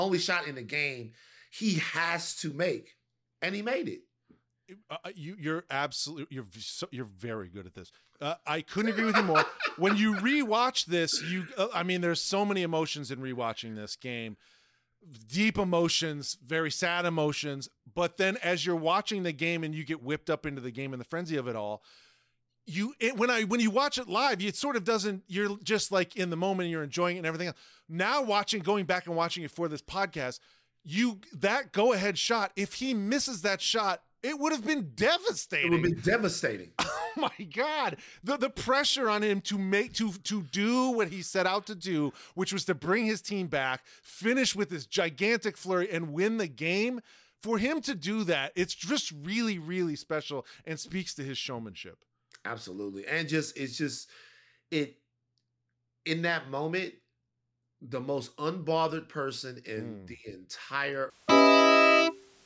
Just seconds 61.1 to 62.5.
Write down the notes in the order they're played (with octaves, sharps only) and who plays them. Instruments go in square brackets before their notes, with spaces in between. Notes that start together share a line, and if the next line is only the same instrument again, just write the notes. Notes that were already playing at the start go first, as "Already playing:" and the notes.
[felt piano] C#4 G4 B4 [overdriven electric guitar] E4 [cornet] D#5